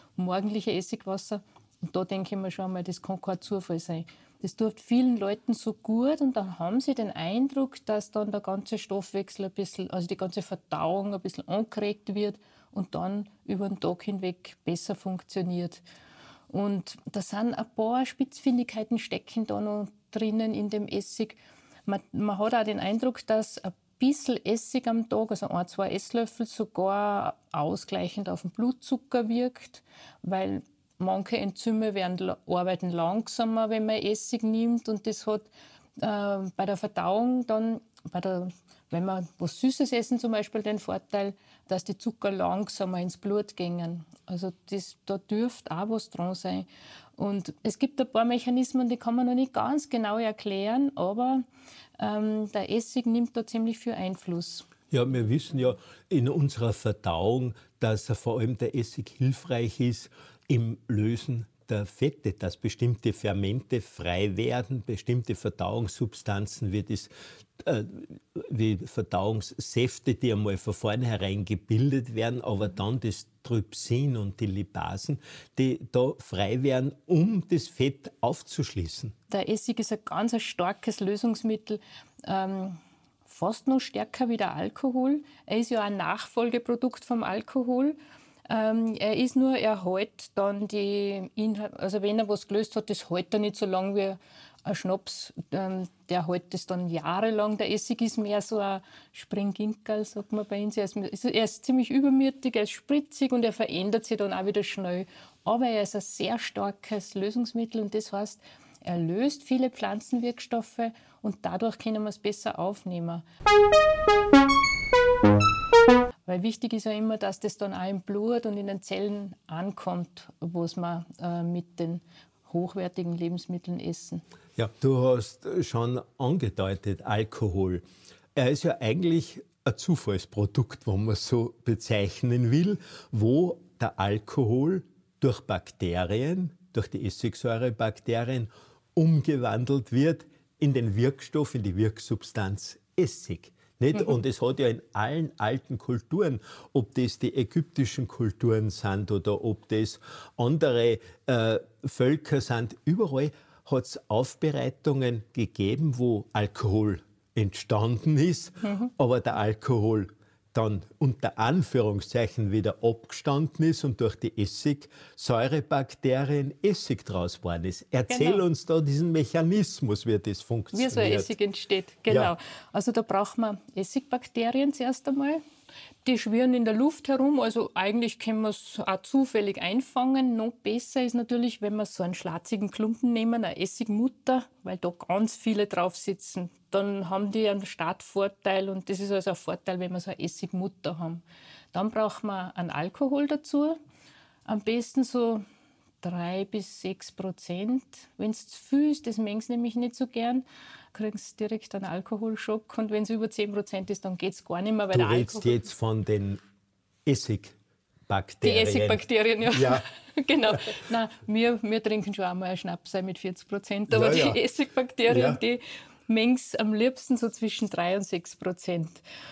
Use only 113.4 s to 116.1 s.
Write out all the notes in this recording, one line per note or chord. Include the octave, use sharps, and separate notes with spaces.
G#4
D#5
G#4
C#4
C#6
C#7
B4
G#2
E6
A#4
B3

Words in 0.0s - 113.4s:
morgendliche Essigwasser. Und da denke ich mir schon mal, das kann kein Zufall sein. Das tut vielen Leuten so gut und dann haben sie den Eindruck, dass dann der ganze Stoffwechsel ein bisschen, also die ganze Verdauung ein bisschen angeregt wird und dann über den Tag hinweg besser funktioniert. Und da sind ein paar Spitzfindigkeiten stecken da noch drinnen in dem Essig. Man, man hat auch den Eindruck, dass ein bisschen Essig am Tag, also ein, zwei Esslöffel, sogar ausgleichend auf den Blutzucker wirkt, weil manche Enzyme werden, arbeiten langsamer, wenn man Essig nimmt und das hat äh, bei der Verdauung dann, bei der, wenn man was Süßes essen zum Beispiel, den Vorteil, dass die Zucker langsamer ins Blut gingen. Also das, da dürfte auch was dran sein. Und es gibt ein paar Mechanismen, die kann man noch nicht ganz genau erklären, aber ähm, der Essig nimmt da ziemlich viel Einfluss. Ja, wir wissen ja in unserer Verdauung, dass vor allem der Essig hilfreich ist im Lösen der Fette, dass bestimmte Fermente frei werden, bestimmte Verdauungssubstanzen wie, das, äh, wie Verdauungssäfte, die einmal von vornherein gebildet werden, aber dann das Trypsin und die Lipasen, die da frei werden, um das Fett aufzuschließen. Der Essig ist ein ganz starkes Lösungsmittel. Ähm fast noch stärker wie der Alkohol. Er ist ja ein Nachfolgeprodukt vom Alkohol. Ähm, er ist nur, er hält dann die Inhalte, also wenn er was gelöst hat, das hält er nicht so lange wie ein Schnaps, ähm, der hält das dann jahrelang. Der Essig ist mehr so ein Springginkel, sagt man bei uns. Er ist, er ist ziemlich übermütig, er ist spritzig und er verändert sich dann auch wieder schnell. Aber er ist ein sehr starkes Lösungsmittel und das heißt, er löst viele Pflanzenwirkstoffe und dadurch können wir es besser aufnehmen.